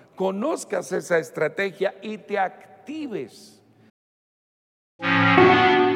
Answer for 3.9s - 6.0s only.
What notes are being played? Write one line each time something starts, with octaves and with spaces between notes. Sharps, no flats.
A2 F3 C#4
B3 D4 F#4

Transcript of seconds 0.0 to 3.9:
conozcas esa estrategia y te actives,